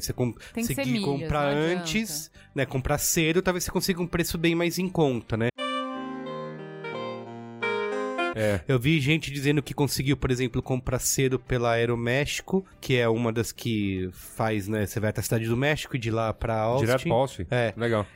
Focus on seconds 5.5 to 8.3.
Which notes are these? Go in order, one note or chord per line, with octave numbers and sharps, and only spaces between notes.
C4 D5
D#2
D#3 C5
G3
A#4
A#2 C5
A#2
G#3 A#4
C4
F4